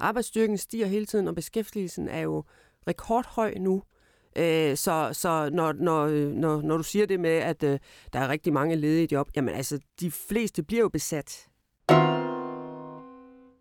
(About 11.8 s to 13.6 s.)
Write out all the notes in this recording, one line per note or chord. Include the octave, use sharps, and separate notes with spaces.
D#3 B3 C4 F4 F#4 E5 C6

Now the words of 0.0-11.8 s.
Arbejdsstyrken stiger hele tiden, og beskæftigelsen er jo rekordhøj nu. Øh, så så når, når, når, når du siger det med, at øh, der er rigtig mange ledige job, jamen altså, de fleste bliver jo besat.